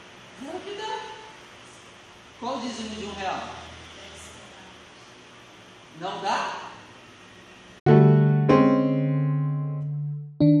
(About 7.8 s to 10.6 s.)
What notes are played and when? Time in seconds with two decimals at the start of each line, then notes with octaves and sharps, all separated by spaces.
7.86 D3 G3 A3 F#4
8.49 G#3 C4 C#4
10.40 D#3 D4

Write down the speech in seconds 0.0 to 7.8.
Claro que dá. Qual o dízimo de um real? Não dá?